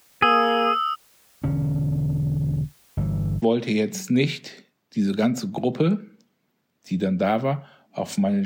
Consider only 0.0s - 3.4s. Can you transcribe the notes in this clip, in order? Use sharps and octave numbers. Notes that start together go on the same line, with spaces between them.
A#3 G#4 D#6 E6
E1 D3 C#4
G1 D3 E3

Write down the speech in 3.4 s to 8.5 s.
wollte jetzt nicht diese ganze Gruppe, die dann da war, auf meine